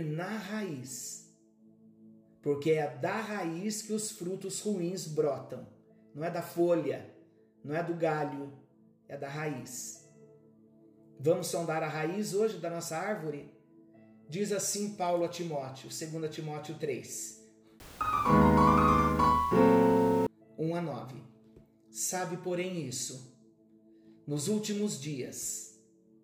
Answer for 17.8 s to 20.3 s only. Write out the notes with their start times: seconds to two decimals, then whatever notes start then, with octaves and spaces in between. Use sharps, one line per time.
18.01 D#6
18.13 D6
18.25 D#2 D#3 G#3 B3 B5 C#6
18.41 A#5 C6
18.57 B5 C#6
18.67 C6 D6
18.77 C#6 D#6
18.88 C6 D6
18.98 C6 D6
19.19 B5 C#6
19.51 A#2 F#3 A3 C4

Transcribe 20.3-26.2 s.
1 a 9. Sabe, porém, isso, nos últimos dias,